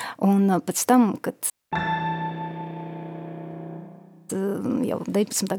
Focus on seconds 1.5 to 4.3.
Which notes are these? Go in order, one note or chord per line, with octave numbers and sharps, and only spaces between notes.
E3 G3 A5 A6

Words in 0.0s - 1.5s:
Un pēc tam, kad